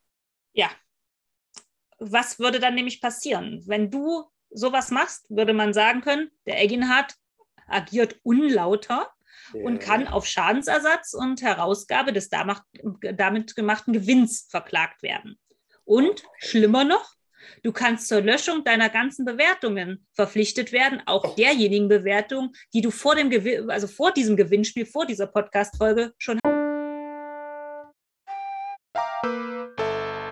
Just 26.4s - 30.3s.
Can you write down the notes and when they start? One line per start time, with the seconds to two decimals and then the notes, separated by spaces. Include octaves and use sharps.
26.45 D4
28.28 G5
28.95 E5 F5 G5 A#5 D6
29.23 A#3 B4 D6 E6 G6
29.78 G1 A4 E5